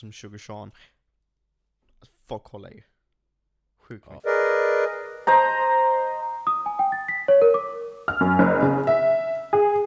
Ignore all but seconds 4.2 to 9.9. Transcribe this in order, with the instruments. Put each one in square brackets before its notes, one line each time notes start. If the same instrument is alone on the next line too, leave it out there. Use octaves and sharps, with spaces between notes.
[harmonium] G#4 A#4 B4 D5 D#5
[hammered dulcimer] C5 D#5 A#5
[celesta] D#6
G#5
G5
A6
B6
C#5
A#4
D6
[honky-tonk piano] F6
F#2
F#1
C#3
E5
G#4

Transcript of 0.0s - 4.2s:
som Sugar Sean, folk kollar ju. Sjukt Ja.